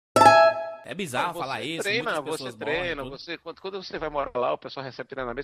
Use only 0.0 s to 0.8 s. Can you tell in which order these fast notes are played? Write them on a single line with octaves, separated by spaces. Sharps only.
E5 A5 G#5